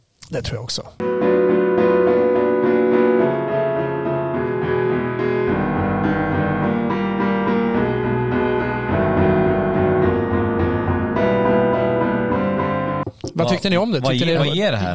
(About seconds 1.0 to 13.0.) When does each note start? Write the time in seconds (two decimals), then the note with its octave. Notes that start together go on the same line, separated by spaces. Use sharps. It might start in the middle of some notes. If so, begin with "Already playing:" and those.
Already playing: A2 F#3 B3
1.20 A2 F#3 B3 D4 F4
1.48 A2 F#3 B3 D4 F4
1.77 A2 F#3 B3 D4 F4
2.05 A#2 F#3 B3 D4
2.34 A#2 F#3 B3 D4
2.62 A#2 F#3 B3 D4
2.91 A#2 F#3 B3 D4
3.19 C#3 F3 A3
3.48 C#3 F3 A3
3.76 C#3 F3 A3
4.05 C#3 F3 A3
4.34 E2 B2 G#3
4.61 E2 B2 G#3
4.90 E2 B2 G#3
5.19 E2 B2 G#3
5.47 G1 G2 D#3
5.75 G1 G2 D#3
6.04 G1 G2 D#3
6.32 G1 G2 D#3
6.61 A#2 G3 A#3
6.89 A#2 G3 A#3
7.17 A#2 G3 A#3
7.46 A#2 G3 A#3
7.74 B1 B2 G#3
8.03 B1 B2 G#3
8.31 B1 B2 G#3
8.60 B1 B2 G#3
8.88 G1 G2 D#3 F#3 A3
9.16 G1 G2 D#3 F#3 A3
9.46 G1 G2 D#3 F#3 A3
9.74 G1 G2 D#3 F#3 A3
10.02 G#1 G#2 F3 A#3
10.30 G#1 G#2 F3 A#3
10.58 G#1 G#2 F3 A#3
10.87 G#1 G#2 F3 A#3
11.15 B1 A#2 G3 B3 E4
11.44 B1 A#2 G3 B3 E4
11.72 B1 A#2 G3 B3 E4
12.00 B1 A#2 G3 B3 E4
12.29 G2 D3 G3 C4
12.57 G2 D3 G3 C4
12.87 D3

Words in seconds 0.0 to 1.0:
Det tror jag också.